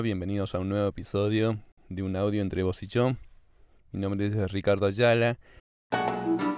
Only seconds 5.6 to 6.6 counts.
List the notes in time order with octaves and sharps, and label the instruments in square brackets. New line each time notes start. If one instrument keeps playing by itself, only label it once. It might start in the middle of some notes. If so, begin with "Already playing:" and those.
[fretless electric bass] B1 A#2 [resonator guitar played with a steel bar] G#3 [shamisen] D4 F#4
[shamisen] F#3
[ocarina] E4
[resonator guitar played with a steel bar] G2 G3 [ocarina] D4